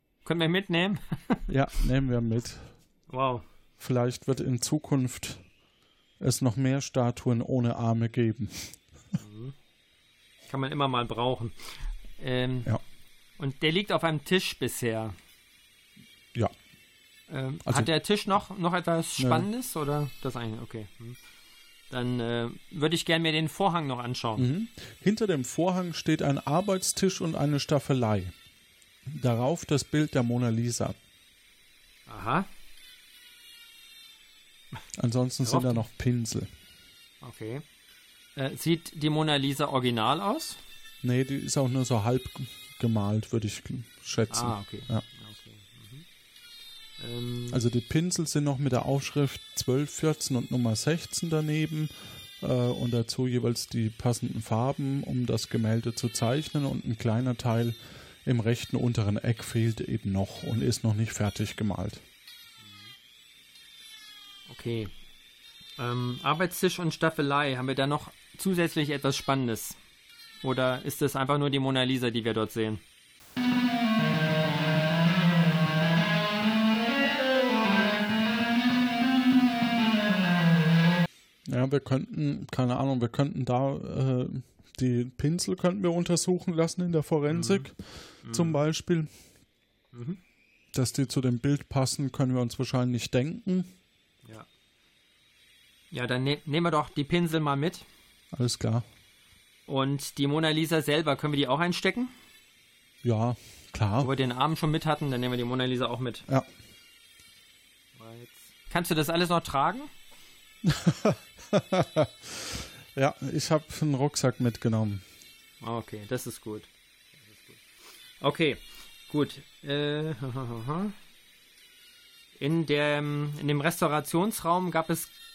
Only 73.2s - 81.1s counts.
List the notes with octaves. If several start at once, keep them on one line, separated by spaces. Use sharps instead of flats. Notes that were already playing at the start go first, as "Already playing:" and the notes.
B3
B3
A#3
A3
D#3
D#3
D#3
D3
D#3
D#3
E3
F#3
F3
E3
D#3
D#3
D#3
E3
G#3
A3
A#3
C#4
D4
C4
B3
A3
G3
A3
G#3
A3
A#3
A#3
B3
B3
A#3
C4
B3
B3
A#3
A#3
A3
G#3
F#3
F3
E3
D#3
E3
F3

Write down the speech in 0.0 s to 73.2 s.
Können wir mitnehmen? Ja, nehmen wir mit. wow. Vielleicht wird in Zukunft es noch mehr Statuen ohne Arme geben. Kann man immer mal brauchen. Ähm, Ja. Und der liegt auf einem Tisch bisher. Ja. Ähm, Also- hat der Tisch noch, noch etwas. Spannendes oder das eine? Okay. Hm. Dann äh, würde ich gerne mir den Vorhang noch anschauen. Mhm. Hinter dem Vorhang steht ein Arbeitstisch und eine Staffelei. Darauf das Bild der Mona Lisa. Aha, Ansonsten sind da noch Pinsel. okay. Äh, sieht die Mona Lisa original aus? Nee, die ist auch nur so halb gemalt, würde ich schätzen. Ah, okay. Ja. okay. Mhm. Ähm, Also die Pinsel sind noch mit der Aufschrift 12, 14 und Nummer 16 daneben äh, und dazu jeweils die passenden Farben, um das Gemälde zu zeichnen und ein kleiner Teil im rechten unteren Eck fehlt eben noch und ist noch nicht fertig gemalt. okay. Ähm, Arbeitstisch und Staffelei, haben wir da noch zusätzlich etwas Spannendes? Oder ist es einfach nur die Mona Lisa, die wir dort sehen?